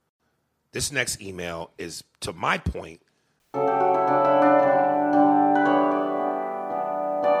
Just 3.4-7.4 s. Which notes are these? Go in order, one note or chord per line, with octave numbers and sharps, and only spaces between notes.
C#3 F#3 C#4 A4
G4
F#4
E4
C#3 F#3 C#4 D4
E4
D4
D3 G3 D4
D3 G3 D4
B4
E3 B3 D4 C#5
D5
E3 B3 D4
E3 B3 D4
E3 B3 D4 D5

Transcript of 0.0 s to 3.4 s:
This next email is, to my point,